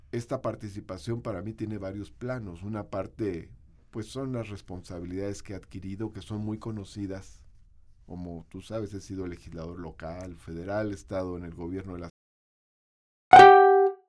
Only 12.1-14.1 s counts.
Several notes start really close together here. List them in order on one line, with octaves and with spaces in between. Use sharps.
F#5 G5 G4